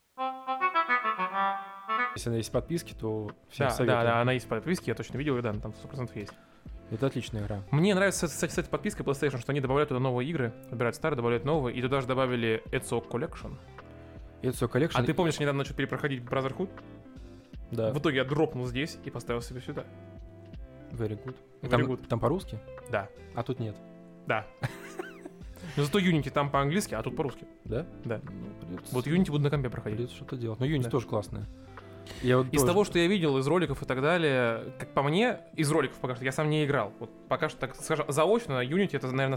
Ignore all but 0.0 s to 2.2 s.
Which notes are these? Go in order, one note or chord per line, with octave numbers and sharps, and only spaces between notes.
C4
C4
F#4
E4
B3
A3
F#3
G3
A3
B3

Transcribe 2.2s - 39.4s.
если она есть в подписке, то всем да, советую. Да, да, она есть в подписке, я точно видел, и да, там 100% есть. Это отличная игра. Мне нравится, кстати, кстати, подписка PlayStation, что они добавляют туда новые игры, убирают старые, добавляют новые, и туда же добавили Ezio Collection. Ezio Collection. А ты помнишь, недавно начал перепроходить Brotherhood? Да. В итоге я дропнул здесь и поставил себе сюда. Very good. Very там, good. там по-русски? Да. А тут нет? Да. Но зато Unity там по-английски, а тут по-русски. Да? Да. Ну, придется, Вот Unity буду на компе проходить. Придется что-то делать. Но Unity Да. тоже классная. Я вот Из тоже- того, что я видел из роликов и так далее, как по мне, из роликов пока что, я сам не играл. Вот пока что, так скажем, заочно, Unity это, наверное,